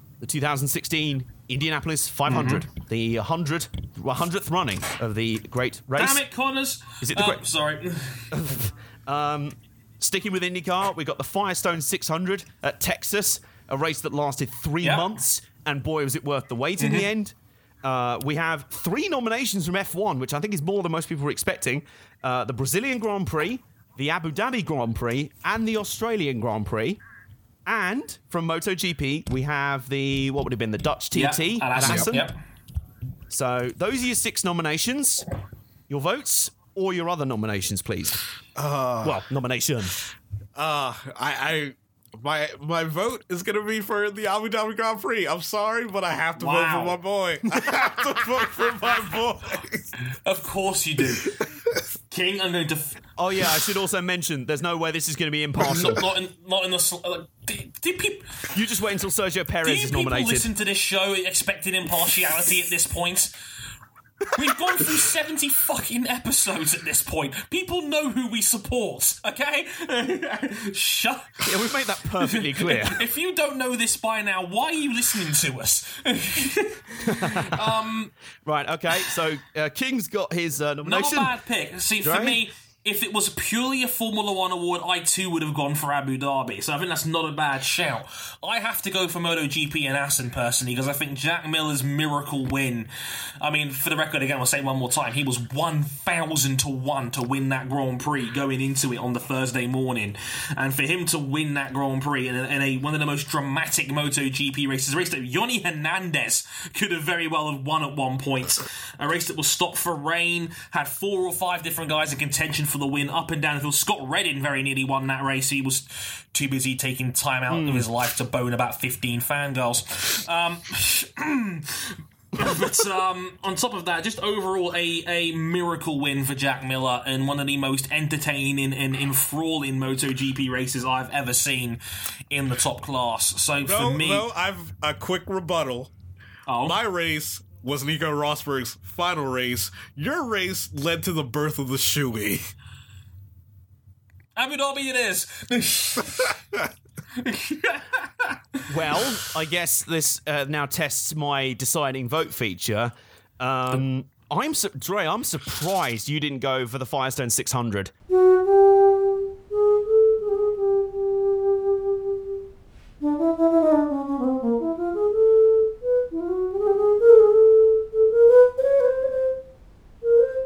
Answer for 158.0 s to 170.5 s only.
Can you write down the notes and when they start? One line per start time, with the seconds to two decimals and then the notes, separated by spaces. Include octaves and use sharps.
158.10 F#4
158.45 G4
159.51 G#4
159.86 A4
160.20 G#4
160.29 G4
160.35 G#4
160.56 G4
160.91 G4
163.01 D4
163.18 E4
163.37 E4
163.51 E4
163.61 D#4
163.72 D4
163.90 C#4
164.07 C#4
164.19 B3
164.24 C4
164.41 A#3
164.60 E4
164.77 F4
164.95 G#4
165.12 A4
165.82 B4
166.11 E4
166.20 F4
166.28 F#4
166.52 G4
166.59 G#4
166.67 G4
166.76 G#4
167.00 A#4
167.09 A4
167.20 G#4
167.30 A4
167.93 A4
168.11 A#4
168.28 B4
168.58 C5
168.63 C#5
168.80 B4
168.86 C5
169.03 C#5
169.10 C5
170.03 A#4
170.17 B4
170.20 C5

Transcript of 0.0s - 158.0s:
the 2016 Indianapolis 500, Mm-hmm. the 100, 100th running of the great race. Damn it, Connors. Is it the Oh, great- Sorry. Sticking with IndyCar, we got the Firestone 600 at Texas, a race that lasted three. Mm-hmm. months, and boy, was it worth the wait in the end. Uh, we have three nominations from F1, which I think is more than most people were expecting. Uh, the Brazilian Grand Prix, the Abu Dhabi Grand Prix, and the Australian Grand Prix. And from MotoGP, we have the, what would have been, the Dutch TT Yep, at Assen. Assen. Yep. So those are your six nominations. Your votes or your other nominations, please. well, nomination. Uh, I, I, my my vote is gonna be for the Abu Dhabi Grand Prix. I'm sorry, but I have to Wow. vote for my boy. I have to vote for my boy. Of course you do. King, I'm going to. F- Oh yeah, I should also mention there's no way this is going to be impartial. not in, not in the. sl- Uh, do, do, peop- you just wait until Sergio Perez is people nominated. listen to this show expecting impartiality at this point? We've gone through 70 fucking episodes at this point. People know who we support, okay? Shut. Yeah, we've made that perfectly clear. If you don't know this by now, why are you listening to us? right, okay. So uh, King's got his uh, Not a bad pick. See, for me, if it was purely a Formula One award, I too would have gone for Abu Dhabi. So I think that's not a bad shout. I have to go for MotoGP and Assen personally because I think Jack Miller's miracle win. I mean, for the record, again, I'll say one more time. He was 1,000 to 1 to win that Grand Prix going into it on the Thursday morning. And for him to win that Grand Prix in, a, in a, one of the most dramatic MotoGP races, a race that Yonny Hernandez could have very well have won at one point. A race that was stopped for rain, had four or five different guys in contention the win up and down the field. Scott Redding very nearly won that race. He was too busy taking time out of his life to bone about 15 fangirls. Um, but um, on top of that, just overall a, a miracle win for Jack Miller and one of the most entertaining and enthralling MotoGP races I've ever seen in the top class. So No, for me, no, I've a quick rebuttal. oh, My race was Nico Rosberg's final race. Your race led to the birth of the shoey. Abu Dhabi it is. Well, I guess this uh, now tests my deciding vote feature. Um, I'm su- Dre. I'm surprised you didn't go for the Firestone 600.